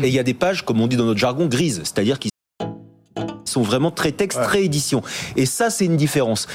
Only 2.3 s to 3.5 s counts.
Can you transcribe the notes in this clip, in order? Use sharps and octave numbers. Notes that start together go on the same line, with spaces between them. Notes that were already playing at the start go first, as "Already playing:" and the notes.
A1 G#2 E3
A1 G#2 E3 E4
D4